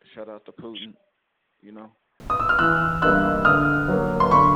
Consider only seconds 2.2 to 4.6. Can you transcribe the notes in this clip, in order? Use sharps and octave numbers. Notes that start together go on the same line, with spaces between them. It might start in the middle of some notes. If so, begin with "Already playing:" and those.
D#6
E6
F6
E3 E6 F#6
G3 A#3 D4 E6 F#6
D3 D#6 F6
F#3 A#3
C6
D3 B5 C#6